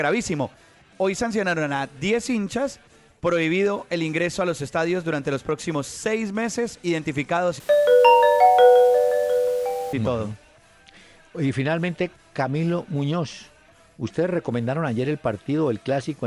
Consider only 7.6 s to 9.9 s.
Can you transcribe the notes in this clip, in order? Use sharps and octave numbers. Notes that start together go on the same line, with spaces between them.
D5
B4
A#5
D5
F#5
B4
B4
D5
D5
B4
B4
G5